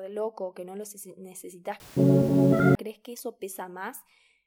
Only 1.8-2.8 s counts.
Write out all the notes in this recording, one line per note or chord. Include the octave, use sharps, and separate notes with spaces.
C#3 F#3 A3 C#4
C#3 F#3 A3 C#4
E5
C#3 F#3 A3 F5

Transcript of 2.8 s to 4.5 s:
¿Crees que eso pesa más